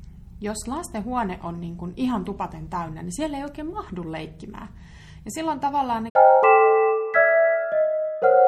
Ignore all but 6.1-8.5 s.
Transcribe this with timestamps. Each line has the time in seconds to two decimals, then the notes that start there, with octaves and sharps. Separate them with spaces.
6.15 C5 D#5 G5 G#5 A#5 F6
6.43 A4 G5 C6 D6 B6 E7
7.14 D5 E5 E6 F6 G#6 B6
7.72 D#5
8.22 A#4 C5 C#5 F#5 F6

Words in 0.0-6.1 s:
jos lasten huone on niin kuin ihan tupaten täynnä, niin siellä ei oikein mahdu leikkimään. Ja silloin tavallaan ne